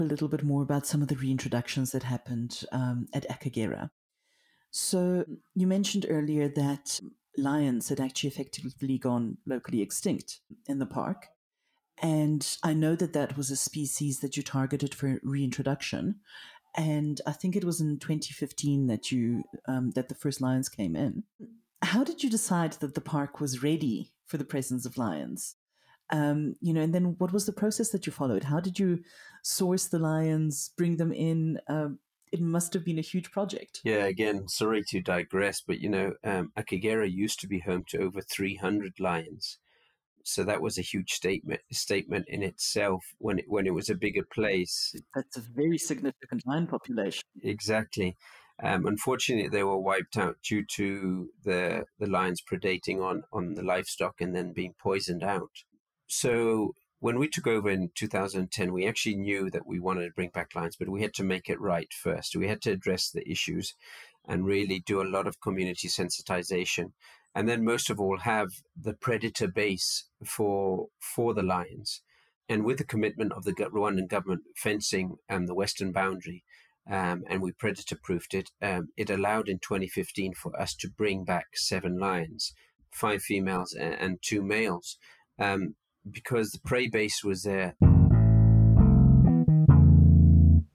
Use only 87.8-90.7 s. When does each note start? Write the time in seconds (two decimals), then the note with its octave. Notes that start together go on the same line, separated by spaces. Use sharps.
87.82 G#1 F2 C3 D#3
88.10 A1 A2
88.76 F1 C2 A3
89.24 E3 F3 B3
89.48 D#3
89.68 E2 C#3 E3 A3